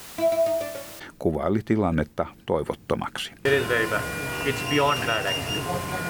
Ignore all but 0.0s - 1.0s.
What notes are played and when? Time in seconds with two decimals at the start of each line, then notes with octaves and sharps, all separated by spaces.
0.18 E4
0.32 E4
0.46 D#4
0.61 D4
0.75 C#4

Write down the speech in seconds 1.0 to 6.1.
kuvaili tilannetta toivottomaksi. It's beyond actually.